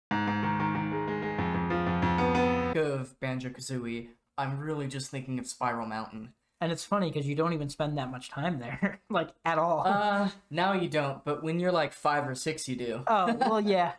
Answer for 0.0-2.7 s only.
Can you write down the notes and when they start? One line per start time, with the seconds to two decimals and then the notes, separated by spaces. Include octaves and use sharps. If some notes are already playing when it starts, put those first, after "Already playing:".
0.11 G#2
0.27 G#2
0.43 D#3
0.60 D#3
0.75 D#3
0.92 G#3
1.08 G#3
1.22 G#3
1.38 F2
1.54 F2
1.70 F3
1.86 F2
2.02 F2
2.18 B3
2.35 B3